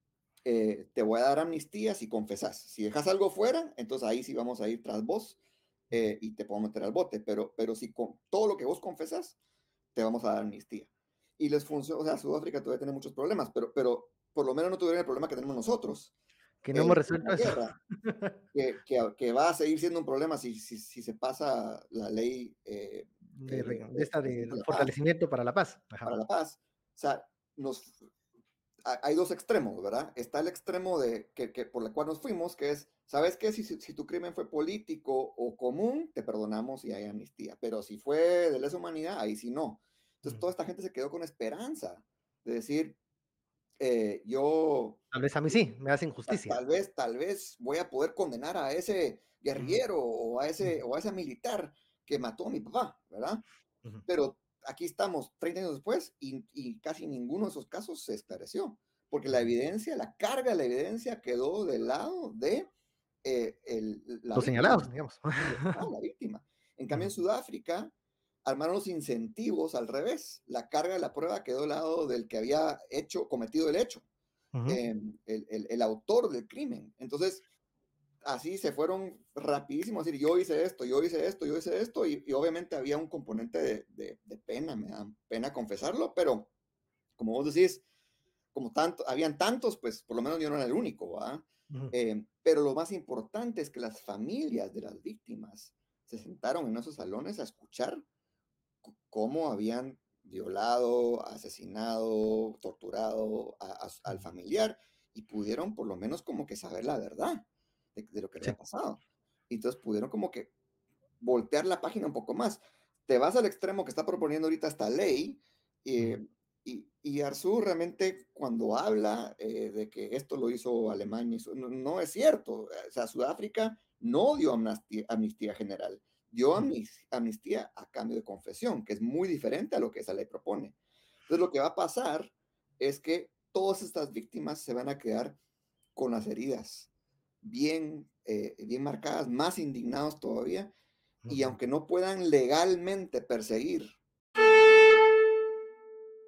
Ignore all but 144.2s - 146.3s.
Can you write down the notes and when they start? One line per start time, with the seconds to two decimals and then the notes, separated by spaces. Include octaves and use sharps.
144.37 A4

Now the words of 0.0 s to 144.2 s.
eh, te voy a dar amnistía si confesas. Si dejas algo fuera, entonces ahí sí vamos a ir tras vos y te podemos meter al bote. Pero, pero si con todo lo que vos confesas, te vamos a dar amnistía. Y les funciona, o sea, Sudáfrica todavía tiene muchos problemas, pero, pero por lo menos no tuvieron el problema que tenemos nosotros. Que no hemos resuelto eso. que, que, va a seguir siendo un problema si, si, si se pasa la ley eh, de, esta de, fortalecimiento para la paz. Para la paz. O sea, nos, hay dos extremos, ¿verdad? Está el extremo de que, por el cual nos fuimos, que es, ¿sabes qué? Si, si, tu crimen fue político o común, te perdonamos y hay amnistía. Pero si fue de lesa humanidad, ahí sí no. Entonces, toda esta gente se quedó con esperanza de decir, eh, yo... Tal vez a mí sí, me hacen justicia. Tal, vez, tal vez voy a poder condenar a ese guerrillero o, a ese, o a ese militar que mató a mi papá, ¿verdad? Pero aquí estamos 30 años después y, casi ninguno de esos casos se esclareció, porque la evidencia, la carga de la evidencia quedó del lado de eh, los señalados, digamos. La víctima. En cambio, en Sudáfrica armaron los incentivos al revés. La carga de la prueba quedó del lado del que había hecho, cometido el hecho, el, el, autor del crimen. Entonces, así se fueron rapidísimo a decir, yo hice esto, yo hice esto, yo hice esto, y, obviamente había un componente de, pena, me da pena confesarlo, pero como vos decís, como tanto, habían tantos, pues por lo menos yo no era el único, ¿va? Eh, pero lo más importante es que las familias de las víctimas se sentaron en esos salones a escuchar cómo habían violado, asesinado, torturado al familiar y pudieron por lo menos como que saber la verdad de, lo que había pasado. Y entonces pudieron como que voltear la página un poco más. Te vas al extremo que está proponiendo ahorita esta ley eh, y, y Arzú realmente cuando habla eh, de que esto lo hizo Alemania, no, es cierto. O sea, Sudáfrica no dio amnistía, general, dio amnistía a cambio de confesión, que es muy diferente a lo que esa ley propone. Entonces lo que va a pasar es que todas estas víctimas se van a quedar con las heridas bien, eh, bien marcadas, más indignados todavía, y aunque no puedan legalmente perseguir